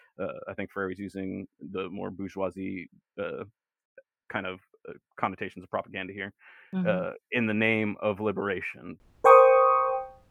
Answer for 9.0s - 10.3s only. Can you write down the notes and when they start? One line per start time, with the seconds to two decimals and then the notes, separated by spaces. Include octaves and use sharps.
9.24 A#4 C5 G5 C#6 D#6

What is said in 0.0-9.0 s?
Uh, I think Freire's using the more bourgeoisie uh, kind of connotations of propaganda here mm-hmm. uh, in the name of liberation.